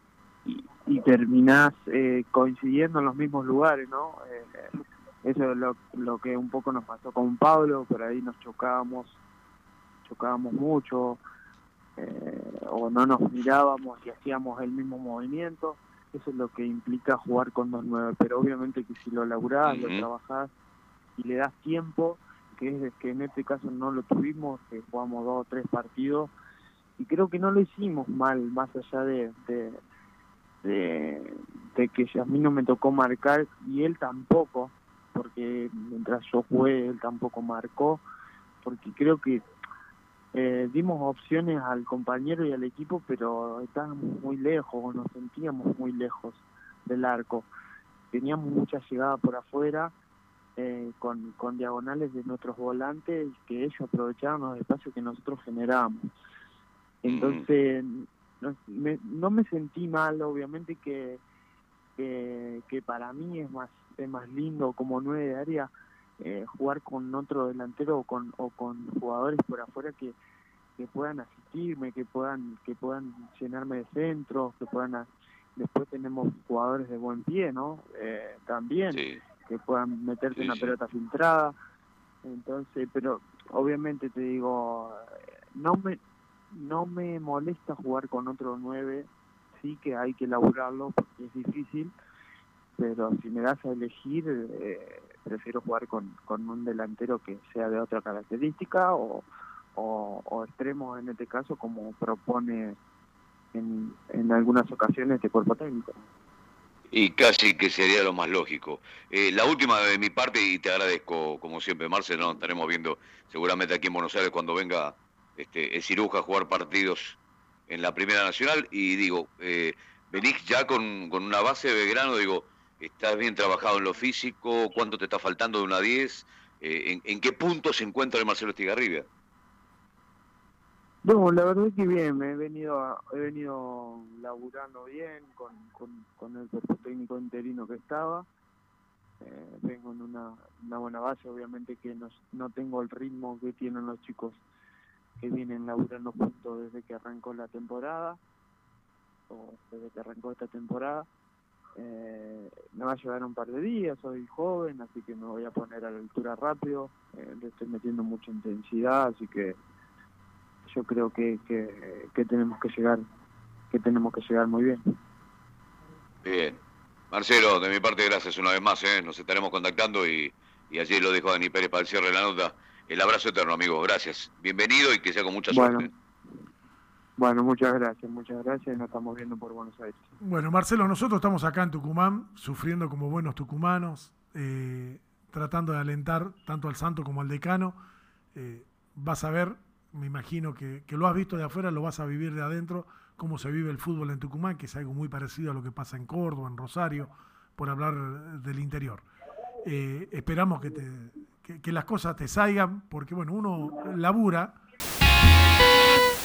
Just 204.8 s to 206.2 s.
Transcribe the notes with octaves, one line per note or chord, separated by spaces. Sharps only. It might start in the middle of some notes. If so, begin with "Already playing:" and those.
C2 G2 C#4 F4
E2 E4
B3 B4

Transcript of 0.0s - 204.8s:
y, terminás eh, coincidiendo en los mismos lugares, ¿no? Eh, eso es lo, lo que un poco nos pasó con Pablo, por ahí nos chocábamos, chocábamos mucho, o no nos mirábamos y hacíamos el mismo movimiento eso es lo que implica jugar con dos nueve, pero obviamente que si lo laburás, lo trabajás y le das tiempo, que es que en este caso no lo tuvimos, que jugamos dos o tres partidos, y creo que no lo hicimos mal, más allá de, de, de, que a mí no me tocó marcar y él tampoco, porque mientras yo jugué él tampoco marcó, porque creo que eh, dimos opciones al compañero y al equipo, pero estábamos muy lejos, nos sentíamos muy lejos del arco. Teníamos mucha llegada por afuera, eh, con, con diagonales de nuestros volantes que ellos aprovechaban los espacios que nosotros generábamos. Entonces, no me, no me sentí mal, obviamente que, que, para mí es más, es más lindo como nueve de área eh, jugar con otro delantero o con, o con jugadores por afuera que, que puedan asistirme, que puedan que puedan llenarme de centros, que puedan después tenemos jugadores de buen pie, ¿no? Eh, también que puedan meterte una pelota filtrada. Entonces, pero obviamente te digo, no me no me molesta jugar con otro nueve, sí que hay que laburarlo porque es difícil, pero si me das a elegir, eh, prefiero jugar con, con un delantero que sea de otra característica o, o, extremo en este caso como propone en, en algunas ocasiones este cuerpo técnico. Y casi que sería lo más lógico. Eh, la última de mi parte, y te agradezco, como siempre, Marcelo, nos estaremos viendo seguramente aquí en Buenos Aires cuando venga este, el ciruja a jugar partidos en la Primera Nacional. Y digo, eh, venís ya con, con, una base de grano, digo, estás bien trabajado en lo físico, cuánto te está faltando de una 10, eh, en, qué punto se encuentra el Marcelo Estigarribia. No, la verdad es que bien, me he venido he venido laburando bien con, el cuerpo técnico interino que estaba. Eh, vengo en una, una, buena base, obviamente que no, no tengo el ritmo que tienen los chicos que vienen laburando juntos desde que arrancó la temporada, o desde que arrancó esta temporada. Eh, me va a llevar un par de días, soy joven, así que me voy a poner a la altura rápido, eh, le estoy metiendo mucha intensidad, así que yo creo que, que, tenemos que llegar que tenemos que llegar muy bien. Bien. Marcelo, de mi parte, gracias una vez más. ¿eh? Nos estaremos contactando y, y allí lo dijo Dani Pérez para el cierre de la nota. El abrazo eterno, amigo. Gracias. Bienvenido y que sea con mucha suerte. Bueno, muchas gracias, muchas gracias. Nos estamos viendo por Buenos Aires. Bueno, Marcelo, nosotros estamos acá en Tucumán, sufriendo como buenos tucumanos, eh, tratando de alentar tanto al santo como al decano. Eh, vas a ver me imagino que, lo has visto de afuera, lo vas a vivir de adentro, cómo se vive el fútbol en Tucumán, que es algo muy parecido a lo que pasa en Córdoba, en Rosario, por hablar del interior. Eh, esperamos que, te, que, las cosas te salgan, porque bueno, uno labura,